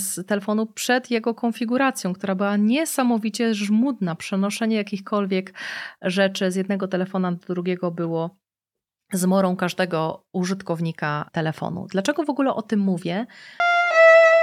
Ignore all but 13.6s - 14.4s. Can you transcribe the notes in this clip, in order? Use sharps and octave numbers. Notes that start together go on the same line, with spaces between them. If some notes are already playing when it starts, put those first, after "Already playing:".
Already playing: F5
E5